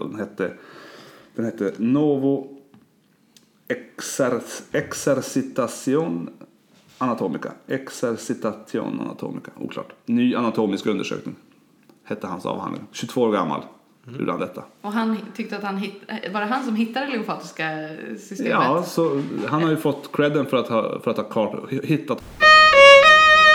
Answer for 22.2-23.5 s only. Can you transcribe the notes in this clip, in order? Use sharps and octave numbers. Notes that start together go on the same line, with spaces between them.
D#5
C#5
D#5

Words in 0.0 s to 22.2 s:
Den, hette, den hette Novo exer, Exercitation Anatomica. Exercitation Anatomica, oklart. Ny anatomisk undersökning. Hette hans avhandling. 22 år gammal gjorde han detta. Och han tyckte att han hitt, var det han som hittade det lymfatiska systemet? Ja, så han har ju fått credden för att ha, för att ha kart, hittat